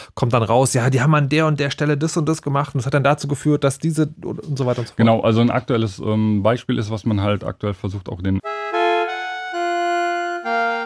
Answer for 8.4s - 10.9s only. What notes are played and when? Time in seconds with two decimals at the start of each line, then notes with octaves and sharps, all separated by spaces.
8.45 G#4 E5
8.73 F4 A4 G#5
9.08 F#5
9.53 F4 F#6
10.45 A#3 F5 G5